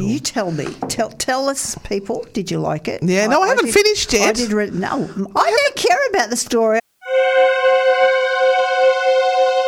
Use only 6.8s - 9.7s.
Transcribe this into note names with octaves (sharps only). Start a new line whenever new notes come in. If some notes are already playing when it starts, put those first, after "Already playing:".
C5 F#5